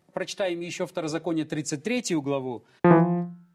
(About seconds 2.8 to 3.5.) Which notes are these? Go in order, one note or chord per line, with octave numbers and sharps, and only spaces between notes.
F3
E3
F3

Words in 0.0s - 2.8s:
прочитаем еще Второзаконие 33 главу,